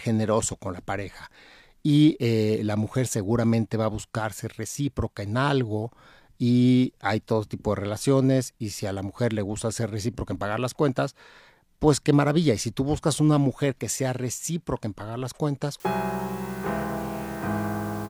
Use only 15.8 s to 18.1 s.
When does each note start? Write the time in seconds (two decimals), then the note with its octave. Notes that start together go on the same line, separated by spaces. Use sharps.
15.85 C2 C3 F#3 G#5
16.63 C#2 C3 E3
17.42 G#1 G#2 E3